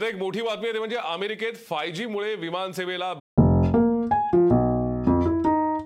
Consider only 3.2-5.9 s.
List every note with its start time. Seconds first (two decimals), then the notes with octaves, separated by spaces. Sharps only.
3.38 F1
3.74 A#3
4.11 G#5
4.33 F3
4.50 B1
5.07 F2
5.26 E4
5.45 D#4